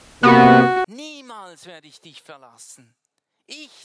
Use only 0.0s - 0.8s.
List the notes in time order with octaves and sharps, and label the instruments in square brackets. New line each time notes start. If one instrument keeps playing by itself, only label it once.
[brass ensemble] C3 A#3 [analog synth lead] B3 [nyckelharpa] F#4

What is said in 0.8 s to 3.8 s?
Niemals werde ich dich verlassen. Ich